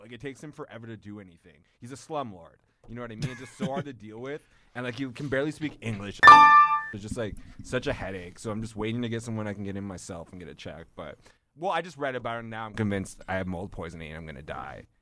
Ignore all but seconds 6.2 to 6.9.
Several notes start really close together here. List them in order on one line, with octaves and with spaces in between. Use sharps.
A6 D6 A5